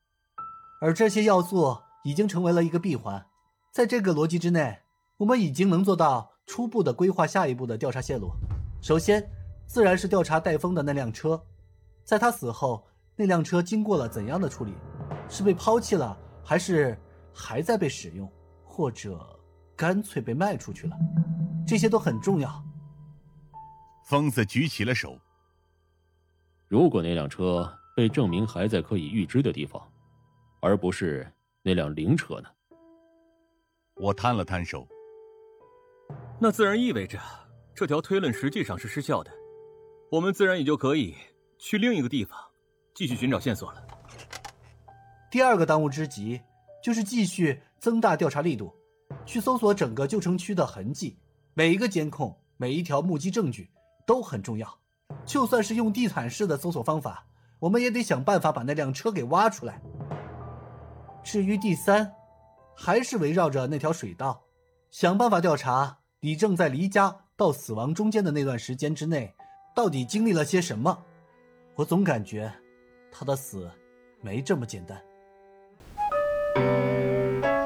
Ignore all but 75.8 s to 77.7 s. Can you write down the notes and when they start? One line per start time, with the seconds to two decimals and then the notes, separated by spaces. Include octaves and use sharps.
75.98 G#5
76.12 D5 D#6
76.56 C3 G3 B3
77.42 C#4 C#5 E5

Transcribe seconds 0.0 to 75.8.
而这些要素已经成为了一个闭环。在这个逻辑之内，我们已经能做到初步的规划下一步的调查线路。首先，自然是调查戴峰的那辆车，在他死后，那辆车经过了怎样的处理？是被抛弃了，还是还在被使用，或者干脆被卖出去了？这些都很重要。疯子举起了手。如果那辆车被证明还在可以预知的地方，而不是那辆灵车呢？我摊了摊手。那自然意味着这条推论实际上是失效的，我们自然也就可以去另一个地方继续寻找线索了。第二个当务之急就是继续增大调查力度，去搜索整个旧城区的痕迹，每一个监控、每一条目击证据都很重要。就算是用地毯式的搜索方法，我们也得想办法把那辆车给挖出来。至于第三，还是围绕着那条水道，想办法调查李正在离家到死亡中间的那段时间之内，到底经历了些什么。我总感觉他的死没这么简单。